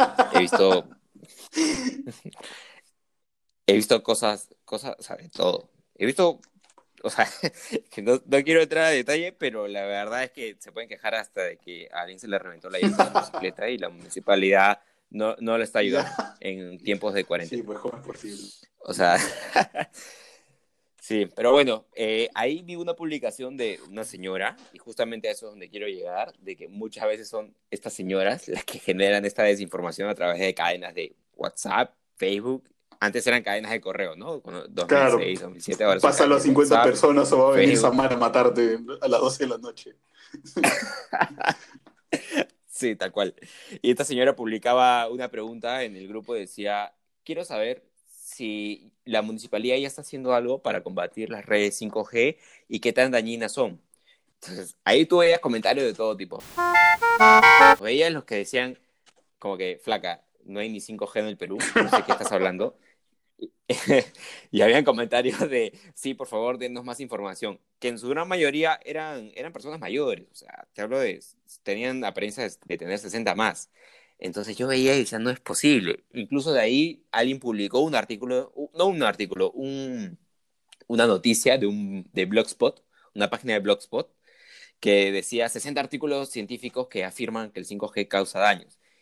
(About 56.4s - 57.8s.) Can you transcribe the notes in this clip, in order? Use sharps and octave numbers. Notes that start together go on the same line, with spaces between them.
F4
F5 A5
A#4
A3 F#5
A#4 G5 B5 C#6
C#4 A4 A#4 G5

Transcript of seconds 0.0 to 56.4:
He visto He visto cosas, cosas, o sea, de todo. He visto, o sea, que no, quiero entrar a detalle, pero la verdad es que se pueden quejar hasta de que a alguien se le reventó la llanta la bicicleta y la municipalidad no, no le está ayudando en tiempos de cuarentena. Sí, pues cómo es posible. O sea, sí, pero bueno, eh, ahí vi una publicación de una señora, y justamente a eso es donde quiero llegar, de que muchas veces son estas señoras las que generan esta desinformación a través de cadenas de WhatsApp, Facebook. Antes eran cadenas de correo, ¿no? Cuando 2006, Claro. 2007, ahora Pasa a las cadenas de 50 WhatsApp. personas o va a venir Facebook. Samara a matarte a las 12 de la noche. Sí, tal cual. Y esta señora publicaba una pregunta en el grupo, decía, quiero saber si la municipalidad ya está haciendo algo para combatir las redes 5G y qué tan dañinas son. Entonces, ahí tú veías comentarios de todo tipo.